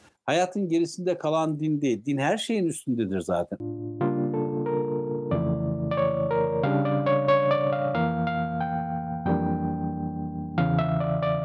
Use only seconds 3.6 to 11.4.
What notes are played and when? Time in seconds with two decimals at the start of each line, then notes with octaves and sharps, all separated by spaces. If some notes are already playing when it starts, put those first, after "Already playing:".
Already playing: A2 D4 F4
4.01 C#3 G3 A#3 D4 F4
4.34 A4
4.66 A#4
5.31 F2 C#3 E3 A3 E4 D5
5.91 D5
5.97 C#5
6.31 A#4
6.63 C#3 G3 D4 F5
6.85 D5
7.06 C#5
7.28 C#5
7.51 D5
7.73 F5
7.94 F2 E3 A#3 F5
8.27 F5
8.61 G5
9.26 F2 E3 G3 A#3 D4 G5
10.58 E2 C#3 E3 F5
10.79 E5
11.00 D5
11.23 D5